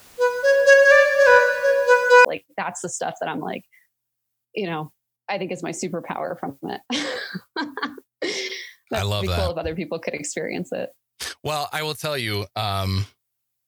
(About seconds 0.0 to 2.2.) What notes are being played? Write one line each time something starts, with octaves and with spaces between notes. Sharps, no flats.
B4
C#5
C#5
C#5
D5
C#5
B4
C#5
B4
B4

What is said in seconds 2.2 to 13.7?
Like that's the stuff that I'm like, you know, I think is my superpower from it. I love be that. cool if other people could experience it. Well, I will tell you, um,